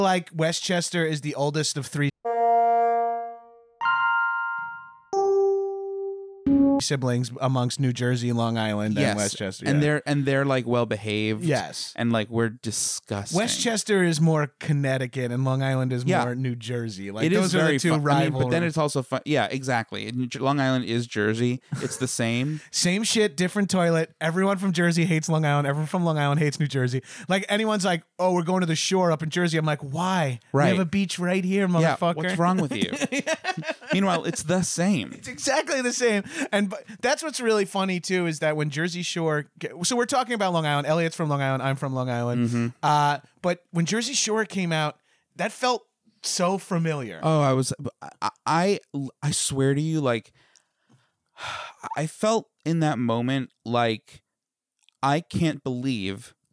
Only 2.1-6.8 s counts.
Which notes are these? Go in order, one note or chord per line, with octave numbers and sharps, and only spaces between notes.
A#3
A#5 C6 F6
G4
C#4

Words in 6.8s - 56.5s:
siblings amongst New Jersey, Long Island, and Westchester. and yeah. they're and they're like well behaved. Yes. and like we're disgusting. Westchester is more Connecticut, and Long Island is Yeah. more New Jersey. Like It those is are very the two fun. I mean, but then it's also fun. Yeah, exactly. Long Island is Jersey. It's the same. same shit, different toilet. Everyone from Jersey hates Long Island. Everyone from Long Island hates New Jersey. Like anyone's like, "Oh, we're going to the shore up in Jersey." I'm like, "Why? We have a beach right here, yeah, motherfucker." what's wrong with you? Meanwhile, it's the same. It's exactly the same. And but that's what's really funny too is that when Jersey Shore, so we're talking about Long Island. Eliot's from Long Island. I'm from Long Island. Mm-hmm. Uh, but when Jersey Shore came out, that felt so familiar. Oh, I was I, I I swear to you like I felt in that moment like I can't believe